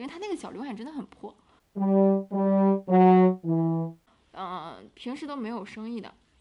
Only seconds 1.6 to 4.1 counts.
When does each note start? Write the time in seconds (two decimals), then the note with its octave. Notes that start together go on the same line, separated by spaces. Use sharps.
1.77 G3
2.32 G3
2.89 F#3
3.45 E3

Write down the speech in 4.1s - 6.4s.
嗯、平时都没有生意的。